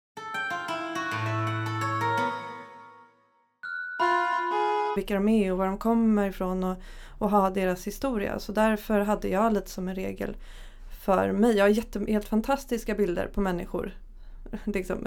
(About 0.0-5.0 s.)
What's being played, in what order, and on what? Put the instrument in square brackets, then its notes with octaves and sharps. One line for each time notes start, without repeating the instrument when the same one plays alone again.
[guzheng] A4
G5
F4
E4
F#4
A2
E5
F#5
A4
C#5
A#4
B3
[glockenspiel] F6 F#6
[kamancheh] F4 [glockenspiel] B5 F#6
[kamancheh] G#4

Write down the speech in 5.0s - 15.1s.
vilka de är och var de kommer ifrån och, och ha deras historia. Så därför hade jag lite som en regel för mig. Jag har jätte, helt fantastiska bilder på människor. Liksom